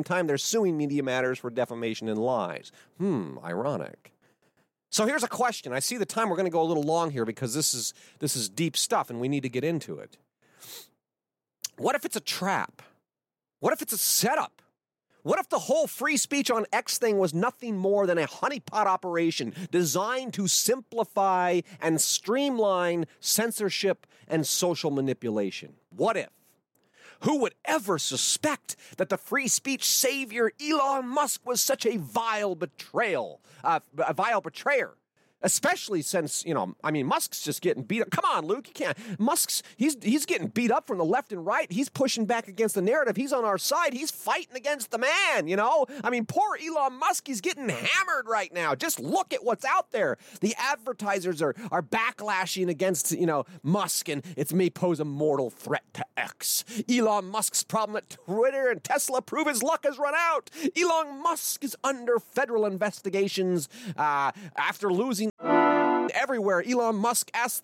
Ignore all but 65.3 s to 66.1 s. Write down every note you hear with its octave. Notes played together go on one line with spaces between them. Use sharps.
E3 B3 D4 F4 E5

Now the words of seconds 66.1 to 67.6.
everywhere. Elon Musk asked